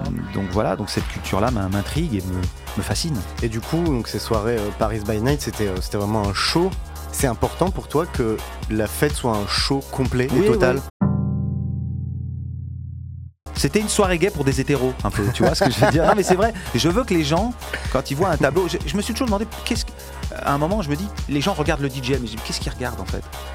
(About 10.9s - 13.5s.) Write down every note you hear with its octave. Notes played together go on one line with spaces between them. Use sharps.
F2 B2 D3 G3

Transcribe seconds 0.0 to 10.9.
donc voilà, donc cette culture-là m'in- m'intrigue et me, fascine. Et du coup, donc, ces soirées Paris by Night, c'était c'était vraiment un show. C'est important pour toi que la fête soit un show complet et total oui.